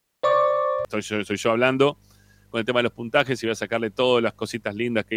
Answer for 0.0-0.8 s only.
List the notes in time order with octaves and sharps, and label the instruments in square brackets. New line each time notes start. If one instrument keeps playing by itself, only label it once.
[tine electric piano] C5 D5 C#6 D6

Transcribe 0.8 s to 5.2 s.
estoy, soy yo hablando con el tema de los puntajes y voy a sacarle todas las cositas lindas que